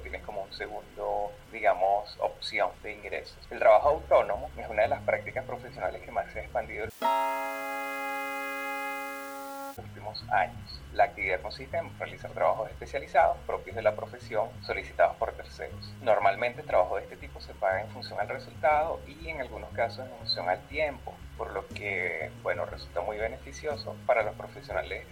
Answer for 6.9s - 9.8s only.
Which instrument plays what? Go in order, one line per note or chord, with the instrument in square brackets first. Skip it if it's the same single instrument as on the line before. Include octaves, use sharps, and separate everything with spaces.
[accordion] C#4 [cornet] G#4 [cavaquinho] E5 A#5